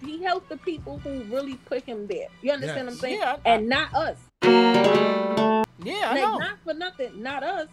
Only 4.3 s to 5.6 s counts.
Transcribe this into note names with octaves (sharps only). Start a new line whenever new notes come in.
F#3 A#3
G3
G#3
A3
G3
A3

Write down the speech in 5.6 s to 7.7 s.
Yeah, I like know. not for nothing, not us.